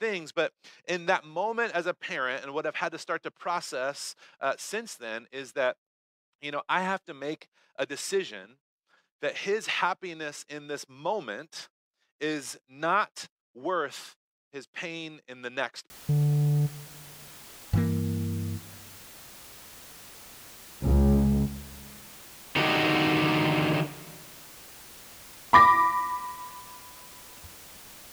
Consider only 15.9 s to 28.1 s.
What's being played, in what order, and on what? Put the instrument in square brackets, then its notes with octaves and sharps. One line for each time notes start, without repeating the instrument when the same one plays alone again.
[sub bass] D3
[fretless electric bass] G2 E3 A#3
[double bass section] C#2
[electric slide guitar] D3 D#3 D4 D#4 F#4 G4
[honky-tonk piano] B5 D6 A#6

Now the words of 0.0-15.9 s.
things, but in that moment as a parent, and what I've had to start to process uh, since then is that, you know, I have to make a decision that his happiness in this moment is not worth his pain in the next